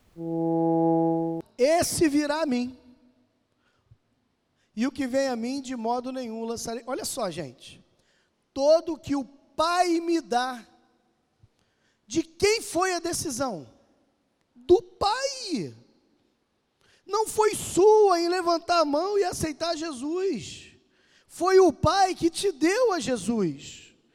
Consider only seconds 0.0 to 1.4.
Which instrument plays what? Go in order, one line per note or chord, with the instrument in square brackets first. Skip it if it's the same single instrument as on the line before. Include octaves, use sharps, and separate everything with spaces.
[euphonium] E3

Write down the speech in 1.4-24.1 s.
esse virá a mim. E o que vem a mim, de modo nenhum lançarei. Olha só, gente. Todo que o Pai me dá, de quem foi a decisão? Do Pai. Não foi sua em levantar a mão e aceitar Jesus. Foi o Pai que te deu a Jesus.